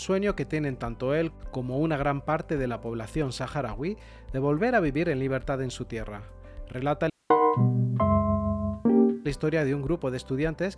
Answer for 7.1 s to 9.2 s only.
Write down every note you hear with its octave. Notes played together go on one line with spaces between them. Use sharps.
D#4 A#4 F#5 B5 C6
B2 G3
C#2 F#2 G#3 E5 C6
A#3 C#4 G4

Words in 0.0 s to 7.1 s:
sueño que tienen tanto él como una gran parte de la población saharaui de volver a vivir en libertad en su tierra. Relata